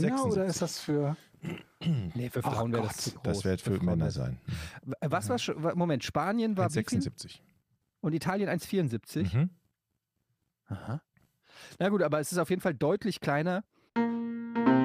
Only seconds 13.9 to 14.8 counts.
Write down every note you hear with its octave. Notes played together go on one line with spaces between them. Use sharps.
A#3
A#3
C3 C4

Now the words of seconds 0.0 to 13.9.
Männer 1,76. oder ist das für. Nee, für Ach Frauen wäre Gott, das zu groß. das wird für Frauen Männer sein. Was war, Moment, Spanien war wie viel? 1,76. Und Italien 1,74? Mhm. Aha. Na gut, aber es ist auf jeden Fall deutlich kleiner